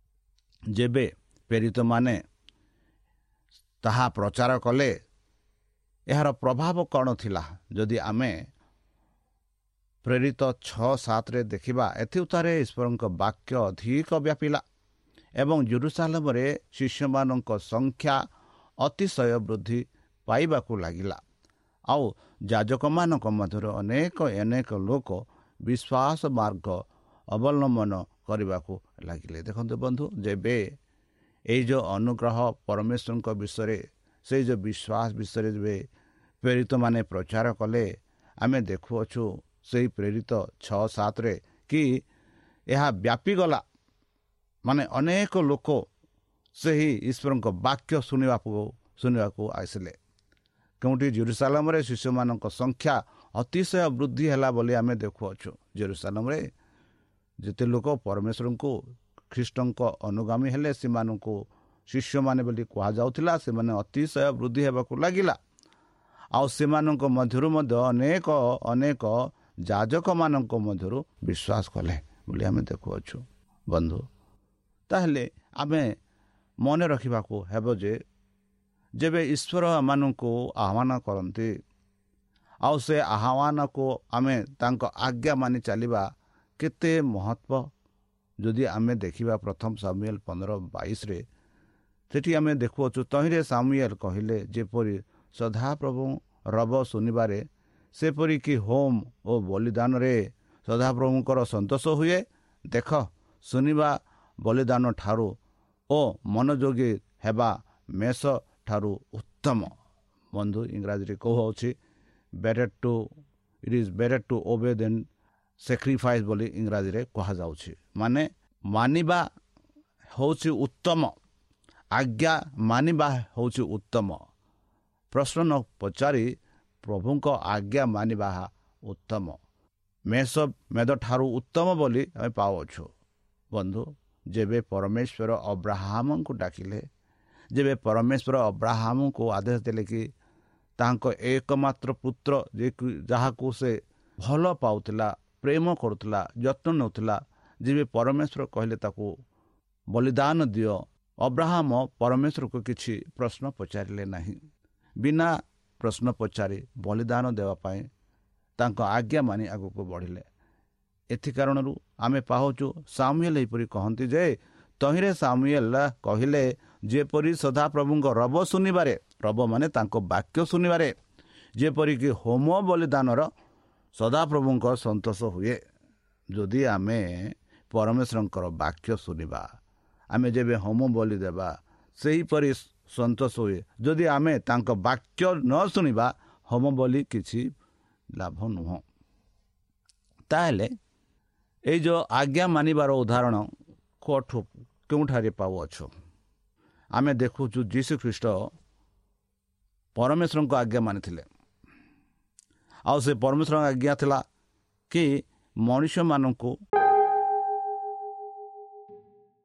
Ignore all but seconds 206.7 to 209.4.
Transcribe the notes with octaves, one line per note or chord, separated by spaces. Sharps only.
G#4 G5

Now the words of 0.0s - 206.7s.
ଯେବେ ପ୍ରେରିତମାନେ ତାହା ପ୍ରଚାର କଲେ ଏହାର ପ୍ରଭାବ କ'ଣ ଥିଲା? ଯଦି ଆମେ ପ୍ରେରିତ ଛଅ ସାତରେ ଦେଖିବା ଏଥିଉତ୍ତାରେ ଈଶ୍ୱରଙ୍କ ବାକ୍ୟ ଅଧିକ ବ୍ୟାପିଲା ଏବଂ ଜୁରୁସାଲମରେ ଶିଷ୍ୟମାନଙ୍କ ସଂଖ୍ୟା ଅତିଶୟ ବୃଦ୍ଧି ପାଇବାକୁ ଲାଗିଲା। ଆଉ ଯାଜକମାନଙ୍କ ମଧ୍ୟରେ ଅନେକ ଅନେକ ଲୋକ ବିଶ୍ୱାସ ମାର୍ଗ ଅବଲମ୍ବନ କରିବାକୁ ଲାଗିଲେ। ଦେଖନ୍ତୁ ବନ୍ଧୁ ଯେବେ ଏଇ ଯେଉଁ ଅନୁଗ୍ରହ ପରମେଶ୍ୱରଙ୍କ ବିଷୟରେ ସେଇ ଯେଉଁ ବିଶ୍ୱାସ ବିଷୟରେ ଯେବେ ପ୍ରେରିତମାନେ ପ୍ରଚାର କଲେ ଆମେ ଦେଖୁଅଛୁ ସେହି ପ୍ରେରିତ ଛଅ ସାତରେ କି ଏହା ବ୍ୟାପିଗଲା ମାନେ ଅନେକ ଲୋକ ସେହି ଈଶ୍ୱରଙ୍କ ବାକ୍ୟ ଶୁଣିବାକୁ ଶୁଣିବାକୁ ଆସିଲେ। କେଉଁଠି ଜେରୁସାଲାମରେ ଶିଶୁମାନଙ୍କ ସଂଖ୍ୟା ଅତିଶୟ ବୃଦ୍ଧି ହେଲା ବୋଲି ଆମେ ଦେଖୁଅଛୁ। ଜେରୁସାଲାମରେ ଯେତେ ଲୋକ ପରମେଶ୍ୱରଙ୍କୁ ଖ୍ରୀଷ୍ଟଙ୍କ ଅନୁଗାମୀ ହେଲେ ସେମାନଙ୍କୁ ଶିଷ୍ୟମାନେ ବୋଲି କୁହାଯାଉଥିଲା ସେମାନେ ଅତିଶୟ ବୃଦ୍ଧି ହେବାକୁ ଲାଗିଲା। ଆଉ ସେମାନଙ୍କ ମଧ୍ୟରୁ ମଧ୍ୟ ଅନେକ ଅନେକ ଯାଜକମାନଙ୍କ ମଧ୍ୟରୁ ବିଶ୍ୱାସ କଲେ ବୋଲି ଆମେ ଦେଖୁଅଛୁ। ବନ୍ଧୁ ତାହେଲେ ଆମେ ମନେ ରଖିବାକୁ ହେବ ଯେ ଯେବେ ଈଶ୍ୱର ଏମାନଙ୍କୁ ଆହ୍ୱାନ କରନ୍ତି ଆଉ ସେ ଆହ୍ୱାନକୁ ଆମେ ତାଙ୍କ ଆଜ୍ଞା ମାନି ଚାଲିବା କେତେ ମହତ୍ଵ ଯଦି ଆମେ ଦେଖିବା ପ୍ରଥମ ସାମୁଏଲ ପନ୍ଦର ବାଇଶରେ ସେଠି ଆମେ ଦେଖୁଅଛୁ ତହିଁରେ ସାମୁଏଲ କହିଲେ ଯେପରି ସଦାପ୍ରଭୁ ରବ ଶୁଣିବାରେ ସେପରିକି ହୋମ୍ ଓ ବଳିଦାନରେ ସଦାପ୍ରଭୁଙ୍କର ସନ୍ତୋଷ ହୁଏ। ଦେଖ ଶୁଣିବା ବଳିଦାନ ଠାରୁ ଓ ମନୋଯୋଗୀ ହେବା ମେଷ ଠାରୁ ଉତ୍ତମ। ବନ୍ଧୁ ଇଂରାଜୀରେ କହୁଅଛି better to it is better to obey then sacrifice ବୋଲି ଇଂରାଜୀରେ କୁହାଯାଉଛି। ମାନେ ମାନିବା ହେଉଛି ଉତ୍ତମ। ଆଜ୍ଞା ମାନିବା ହେଉଛି ଉତ୍ତମ। ପ୍ରଶ୍ନ ନ ପଚାରି ପ୍ରଭୁଙ୍କ ଆଜ୍ଞା ମାନିବା ଉତ୍ତମ। ମେଷ ମେଦଠାରୁ ଉତ୍ତମ ବୋଲି ଆମେ ପାଉଅଛୁ। ବନ୍ଧୁ ଯେବେ ପରମେଶ୍ୱର ଅବ୍ରାହ୍ମଙ୍କୁ ଡାକିଲେ ଯେବେ ପରମେଶ୍ୱର ଅବ୍ରାହ୍ମଙ୍କୁ ଆଦେଶ ଦେଲେ କି ତାଙ୍କ ଏକମାତ୍ର ପୁତ୍ର ଯାହାକୁ ସେ ଭଲ ପାଉଥିଲା ପ୍ରେମ କରୁଥିଲା ଯତ୍ନ ନେଉଥିଲା ଯେବେ ପରମେଶ୍ୱର କହିଲେ ତାକୁ ବଳିଦାନ ଦିଅ। ଅବ୍ରାହମ ପରମେଶ୍ୱରକୁ କିଛି ପ୍ରଶ୍ନ ପଚାରିଲେ ନାହିଁ। ବିନା ପ୍ରଶ୍ନ ପଚାରି ବଳିଦାନ ଦେବା ପାଇଁ ତାଙ୍କ ଆଜ୍ଞା ମାନି ଆଗକୁ ବଢ଼ିଲେ। ଏଥି କାରଣରୁ ଆମେ ପାଉଛୁ ସାମୁଏଲ ଏହିପରି କହନ୍ତି ଯେ ତହିଁରେ ସାମୁଏଲ କହିଲେ ଯେପରି ସଦାପ୍ରଭୁଙ୍କ ରବ ଶୁଣିବାରେ ରବ ମାନେ ତାଙ୍କ ବାକ୍ୟ ଶୁଣିବାରେ ଯେପରିକି ହୋମ ବଳିଦାନର ସଦାପ୍ରଭୁଙ୍କ ସନ୍ତୋଷ ହୁଏ। ଯଦି ଆମେ ପରମେଶ୍ୱରଙ୍କର ବାକ୍ୟ ଶୁଣିବା ଆମେ ଯେବେ ହୋମ ବଳି ଦେବା ସେହିପରି ସନ୍ତୋଷ ହୁଏ। ଯଦି ଆମେ ତାଙ୍କ ବାକ୍ୟ ନ ଶୁଣିବା ହୋମ ବୋଲି କିଛି ଲାଭ ନୁହଁ। ତାହେଲେ ଏଇ ଯେଉଁ ଆଜ୍ଞା ମାନିବାର ଉଦାହରଣ କେଉଁଠୁ କେଉଁଠାରେ ପାଉଅଛୁ? ଆମେ ଦେଖୁଛୁ ଯୀଶୁ ଖ୍ରୀଷ୍ଟ ପରମେଶ୍ୱରଙ୍କ ଆଜ୍ଞା ମାନିଥିଲେ। ଆଉ ସେ ପରମେଶ୍ୱରଙ୍କ ଆଜ୍ଞା ଥିଲା କି ମଣିଷମାନଙ୍କୁ